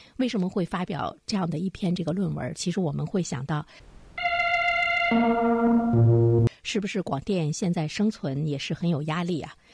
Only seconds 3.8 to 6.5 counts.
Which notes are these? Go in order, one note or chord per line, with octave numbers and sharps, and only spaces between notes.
F5
A#3
A#2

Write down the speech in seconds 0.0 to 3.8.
为什么会发表这样的一篇这个论文？其实我们会想到，